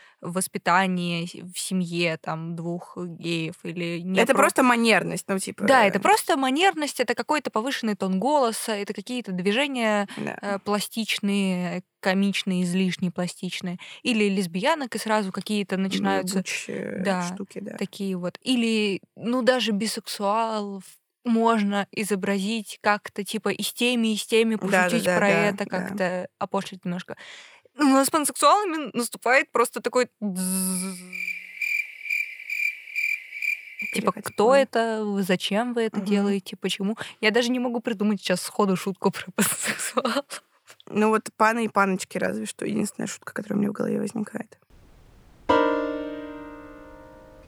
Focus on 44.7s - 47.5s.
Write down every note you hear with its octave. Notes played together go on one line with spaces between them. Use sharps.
D4 D#4 A#4 C5 B5